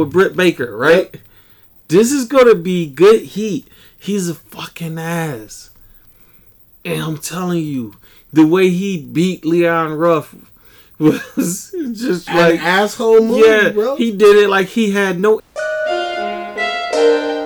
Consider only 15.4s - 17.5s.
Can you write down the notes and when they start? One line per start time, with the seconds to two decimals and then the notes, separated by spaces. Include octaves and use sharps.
15.56 D5 D#5 F#6
15.86 F4 F5
16.19 G#3
16.58 E5 F5 B6
16.93 D4 A#4 C5 D#5 G5